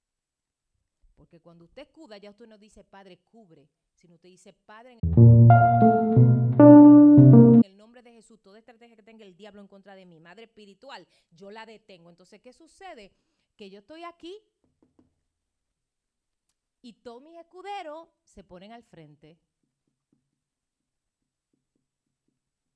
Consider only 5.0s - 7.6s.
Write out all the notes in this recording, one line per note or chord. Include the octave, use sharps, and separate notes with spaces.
E2
A#2
F5
A3
B2
D4
C3
A#3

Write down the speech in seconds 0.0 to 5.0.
Porque cuando usted escuda, ya usted no dice, Padre, cubre, sino usted dice, Padre, en